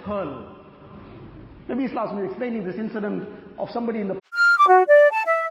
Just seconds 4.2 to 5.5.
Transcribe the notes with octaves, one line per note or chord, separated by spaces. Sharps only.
F6
D6
F#4
D5
A5
E5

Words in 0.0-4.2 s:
pearl. Nabi Islam was explaining this incident of somebody in the